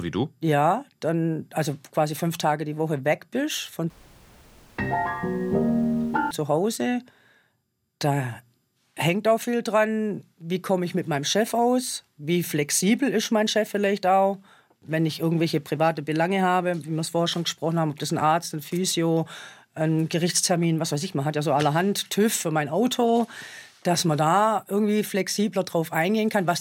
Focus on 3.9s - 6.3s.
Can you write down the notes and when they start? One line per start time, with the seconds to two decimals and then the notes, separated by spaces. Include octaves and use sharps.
4.78 C2 A#6 E7
4.91 F5 G#5 A5
5.06 C6 D6 G#6
5.22 F#3 B3
5.51 D#2 G3 A#3 G4 A#4 D#5
6.13 D4 D#4 G#5 A5 F6 F#6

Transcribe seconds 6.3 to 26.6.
zu Hause. Da hängt auch viel dran, wie komme ich mit meinem Chef aus, wie flexibel ist mein Chef vielleicht auch, wenn ich irgendwelche private Belange habe, wie wir es vorher schon gesprochen haben, ob das ein Arzt, ein Physio, ein Gerichtstermin, was weiß ich, man hat ja so allerhand TÜV für mein Auto, dass man da irgendwie flexibler drauf eingehen kann, was